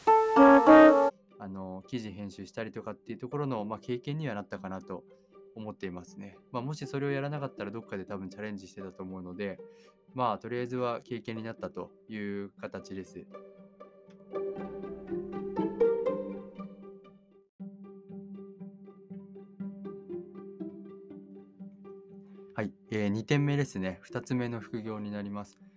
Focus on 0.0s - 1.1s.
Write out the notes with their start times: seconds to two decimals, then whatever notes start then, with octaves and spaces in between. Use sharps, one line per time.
0.07 A4
0.36 A#3 C#4
0.66 C#4 D#4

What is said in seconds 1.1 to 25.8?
あの記事編集したりとかっていうところの、まあ、経験にはなったかなと思っていますね。まあ、もしそれをやらなかったらどっかで多分チャレンジしてたと思うのでまあとりあえずは経験になったという形です。えー、2点目ですね。2つ目の副業になります。